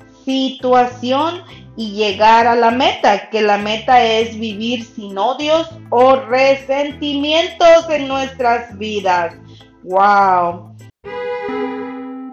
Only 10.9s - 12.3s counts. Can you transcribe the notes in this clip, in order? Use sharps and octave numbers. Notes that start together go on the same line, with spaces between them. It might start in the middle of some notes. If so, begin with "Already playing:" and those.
G#4 B4
C4